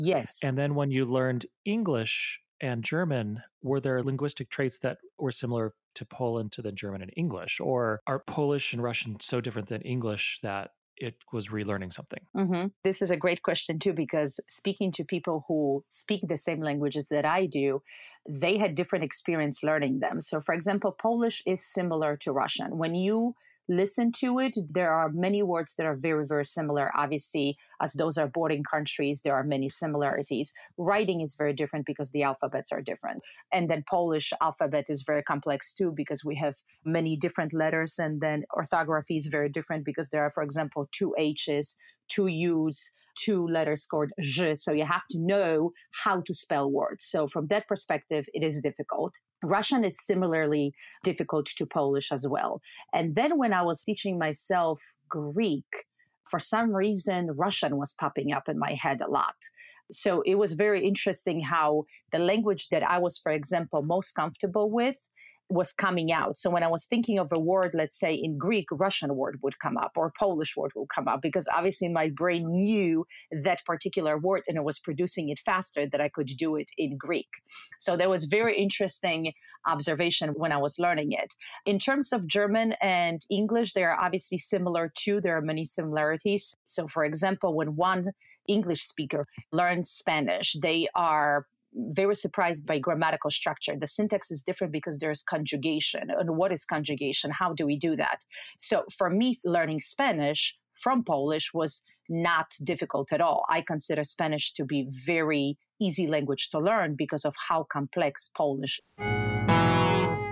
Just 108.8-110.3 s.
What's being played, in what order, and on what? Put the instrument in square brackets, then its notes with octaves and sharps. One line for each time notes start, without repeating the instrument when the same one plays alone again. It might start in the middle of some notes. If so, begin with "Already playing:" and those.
[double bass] A#1 G#2 [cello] G#4 F#5
[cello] B2 [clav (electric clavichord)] E3 [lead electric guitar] F#3
[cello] G#4